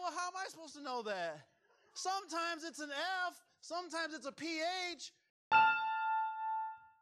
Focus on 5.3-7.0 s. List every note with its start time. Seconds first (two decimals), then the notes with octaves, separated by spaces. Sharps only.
5.52 A5 F6 E7